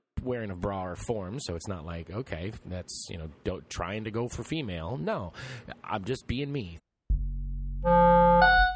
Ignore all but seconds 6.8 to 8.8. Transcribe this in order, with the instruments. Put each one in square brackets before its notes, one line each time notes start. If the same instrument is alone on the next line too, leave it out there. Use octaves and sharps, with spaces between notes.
[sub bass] F#1
[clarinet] F3
F#5